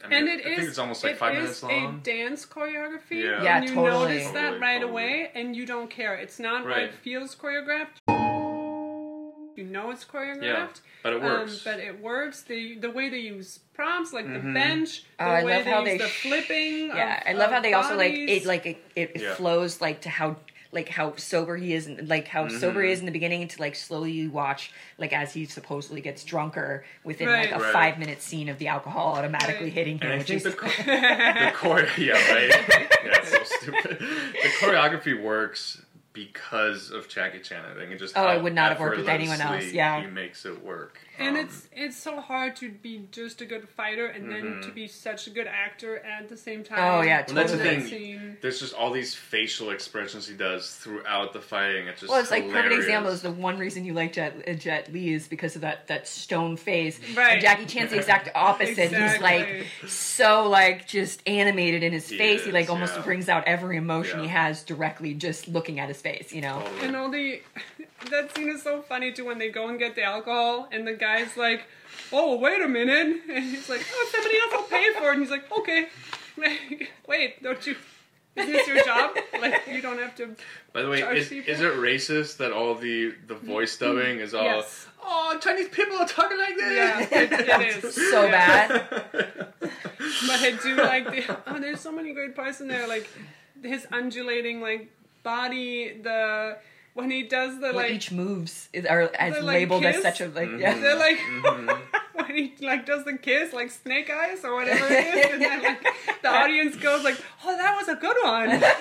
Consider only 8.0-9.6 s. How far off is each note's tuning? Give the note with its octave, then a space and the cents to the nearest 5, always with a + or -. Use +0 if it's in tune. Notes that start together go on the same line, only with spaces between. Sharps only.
D#4 -35 G#5 +0